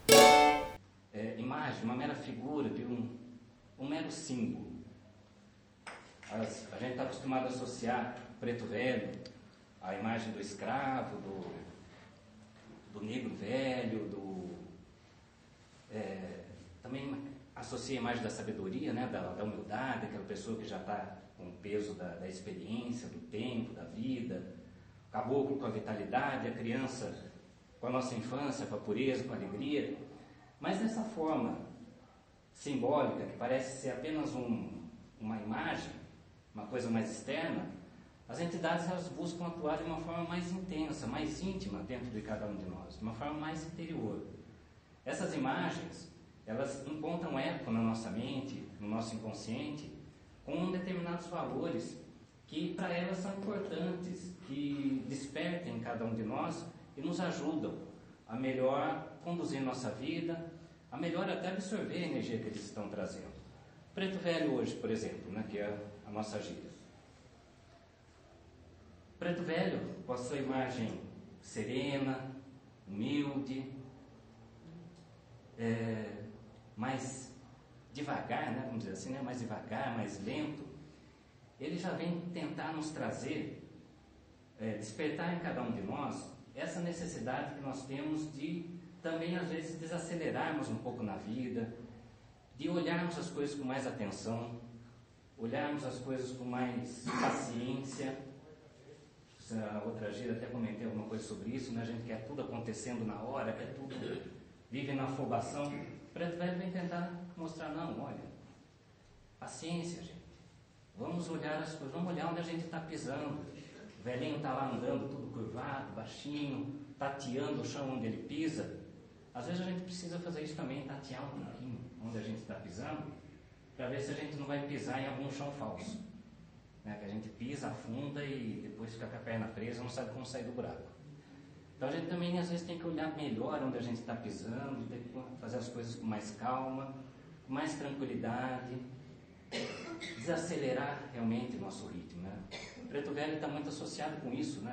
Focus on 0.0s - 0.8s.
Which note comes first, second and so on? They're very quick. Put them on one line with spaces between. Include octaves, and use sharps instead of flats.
A4 C#5 F#5 D4 C5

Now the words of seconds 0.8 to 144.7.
é, imagem, uma mera figura, de um, um mero símbolo. As, a gente está acostumado a associar preto velho à imagem do escravo, do, do negro velho, do. É, também associa a imagem da sabedoria, né, da, da humildade, aquela pessoa que já está com o peso da, da, experiência, do tempo, da vida, o caboclo com a vitalidade, a criança com a nossa infância, com a pureza, com a alegria. Mas dessa forma simbólica, que parece ser apenas um, uma imagem, uma coisa mais externa, as entidades elas buscam atuar de uma forma mais intensa, mais íntima dentro de cada um de nós, de uma forma mais interior. Essas imagens, elas encontram eco na nossa mente, no nosso inconsciente, com determinados valores que para elas são importantes, que despertem em cada um de nós e nos ajudam a melhor conduzir nossa vida, a melhor até absorver a energia que eles estão trazendo. Preto Velho hoje, por exemplo, né, que é a nossa gíria. Preto Velho, com a sua imagem serena, humilde, é, mais devagar, né, vamos dizer assim, né, mais devagar, mais lento, ele já vem tentar nos trazer, é, despertar em cada um de nós essa necessidade que nós temos de também às vezes desacelerarmos um pouco na vida, de olharmos as coisas com mais atenção, olharmos as coisas com mais paciência. A outra gira até comentei alguma coisa sobre isso, né? a gente quer tudo acontecendo na hora, quer tudo, vive na afobação. O preto velho vem tentar mostrar, não, olha, paciência, gente. Vamos olhar as coisas, vamos olhar onde a gente está pisando. O velhinho está lá andando, tudo curvado, baixinho, tateando o chão onde ele pisa. Às vezes a gente precisa fazer isso também, tatear um pouquinho onde a gente está pisando, para ver se a gente não vai pisar em algum chão falso. Né? Que a gente pisa, afunda e depois fica com a perna presa, não sabe como sair do buraco. Então a gente também às vezes tem que olhar melhor onde a gente está pisando, tem que fazer as coisas com mais calma, mais tranquilidade, desacelerar realmente o nosso ritmo. Né? O preto velho está muito associado com isso, né?